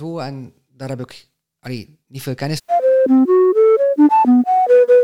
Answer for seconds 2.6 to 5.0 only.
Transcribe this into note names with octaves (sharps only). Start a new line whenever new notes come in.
F5
C5
C4
F#4
A4
C#5
D4
A5
B3
F#5
B4
B4